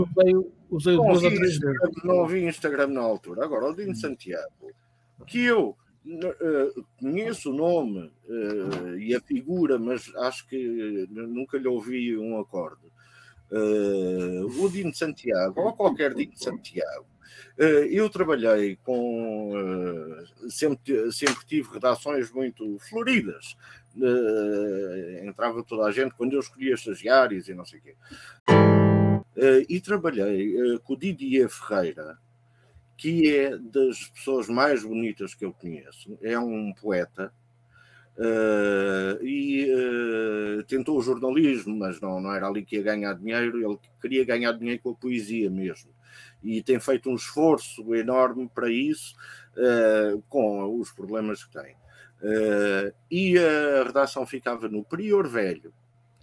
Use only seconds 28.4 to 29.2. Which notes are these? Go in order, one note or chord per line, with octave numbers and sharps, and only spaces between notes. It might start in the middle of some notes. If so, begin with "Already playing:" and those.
G#2 E3 G3 A4 B5